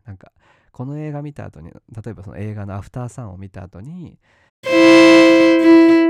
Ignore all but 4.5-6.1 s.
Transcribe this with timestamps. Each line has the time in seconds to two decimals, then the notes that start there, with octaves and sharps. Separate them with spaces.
4.69 E4 C5
5.61 E4